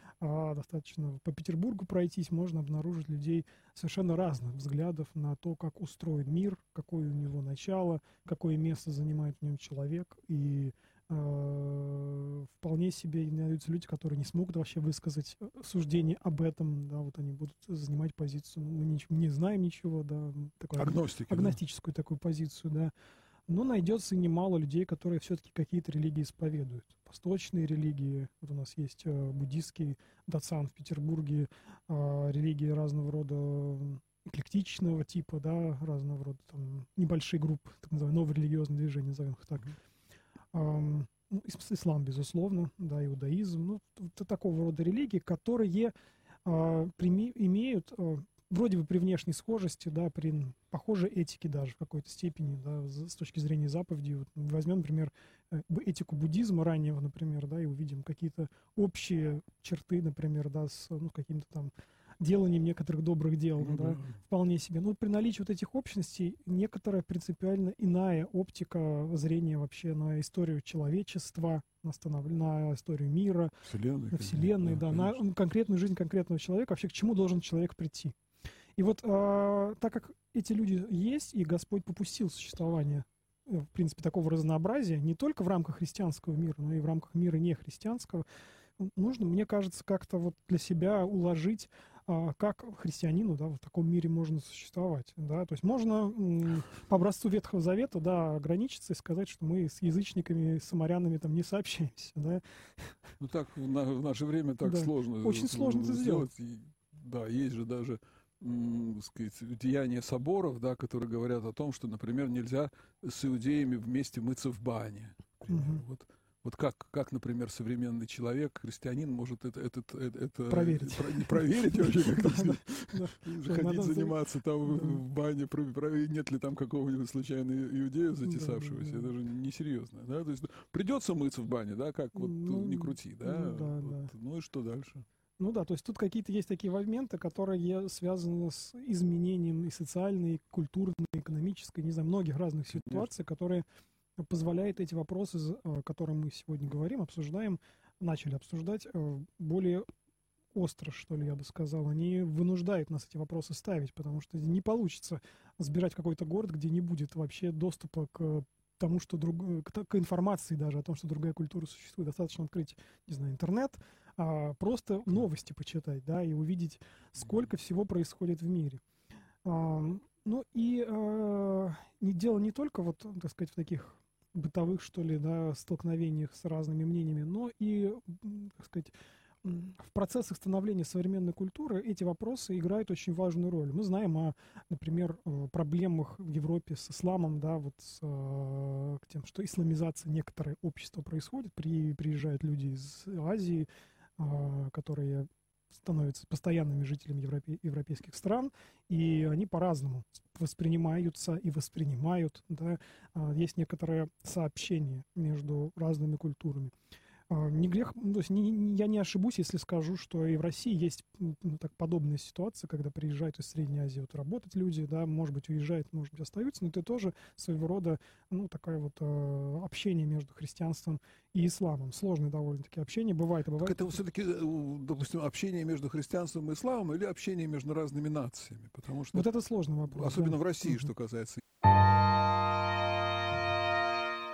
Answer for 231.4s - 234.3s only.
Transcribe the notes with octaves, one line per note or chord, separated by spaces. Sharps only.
G2 A#3 F4 D#5 A5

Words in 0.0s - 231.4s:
а достаточно по Петербургу пройтись, можно обнаружить людей совершенно разных взглядов на то, как устроен мир, какое у него начало, какое место занимает в нем человек и Э, вполне себе найдутся люди, которые не смогут вообще высказать э, суждение об этом, да, вот они будут занимать позицию, мы не, не знаем ничего, да, такую Агностики, агностическую да. такую позицию, да. Но найдется немало людей, которые все-таки какие-то религии исповедуют. Восточные религии, вот у нас есть э, буддийский дацан в Петербурге, религии разного рода эклектичного типа, да, разного рода там небольшие группы, так называемые новые религиозные движения, назовем их так. Mm-hmm ну, ислам, безусловно, да, иудаизм, ну, такого рода религии, которые прими, имеют э, вроде бы при внешней схожести, да, при похожей этике даже в какой-то степени, да, с точки зрения заповедей. Вот возьмем, например, э, этику буддизма раннего, например, да, и увидим какие-то общие черты, например, да, с ну, каким-то там деланием некоторых добрых дел, mm-hmm. да, вполне себе. Но при наличии вот этих общностей некоторая принципиально иная оптика зрения вообще на историю человечества, на, станов... на историю мира, Вселенной, на Вселенной, да, да на конкретную жизнь конкретного человека, вообще к чему должен человек прийти. И вот э, так как эти люди есть, и Господь попустил существование э, в принципе, такого разнообразия, не только в рамках христианского мира, но и в рамках мира нехристианского, нужно, мне кажется, как-то вот для себя уложить а, как христианину да, в таком мире можно существовать. Да? То есть можно по образцу Ветхого Завета да, ограничиться и сказать, что мы с язычниками, с самарянами там не сообщаемся. Да? Ну так в, на, в наше время так да. сложно. Очень сложно это сделать. сделать. да, есть же даже сказать, деяния соборов, да, которые говорят о том, что, например, нельзя с иудеями вместе мыться в бане. Угу. Вот вот как, как, например, современный человек, христианин, может это, это, это, это проверить, про, не проверить вообще, как ходить заниматься там в бане, нет ли там какого-нибудь случайного иудея затесавшегося, это же несерьезно, да, то есть придется мыться в бане, да, как вот ну, не крути, да, ну, ну и что дальше? Ну да, то есть тут какие-то есть такие моменты, которые связаны с изменением и социальной, и культурной, и экономической, не знаю, многих разных ситуаций, которые позволяет эти вопросы, о которых мы сегодня говорим, обсуждаем, начали обсуждать э, более остро, что ли, я бы сказал. Они вынуждают нас эти вопросы ставить, потому что не получится сбирать какой-то город, где не будет вообще доступа к тому, что друг... к, к информации даже о том, что другая культура существует. Достаточно открыть, не знаю, интернет, а просто новости почитать, да, и увидеть, сколько всего происходит в мире. А, ну и э, не дело не только вот, так сказать, в таких бытовых, что ли, да, столкновениях с разными мнениями, но и, так сказать, в процессах становления современной культуры эти вопросы играют очень важную роль. Мы знаем о, например, э, проблемах в Европе с исламом, да, вот с э, тем, что исламизация некоторое общества происходит, при, приезжают люди из Азии, э, которые становятся постоянными жителями европе, европейских стран, и они по-разному воспринимаются и воспринимают. Да, а, есть некоторое сообщение между разными культурами. А, не грех, ну, то есть не, не, я не ошибусь, если скажу, что и в России есть ну, так подобная ситуация, когда приезжают из Средней Азии вот, работать люди, да, может быть, уезжают, может быть, остаются, но это тоже своего рода, ну, такое вот э, общение между христианством и исламом. Сложное довольно-таки общение, бывает и бывает. Так это все-таки, э, допустим, общение между христианством и исламом или общение между разными нациями? Потому что... Вот это сложный вопрос. Особенно да. в России, что касается.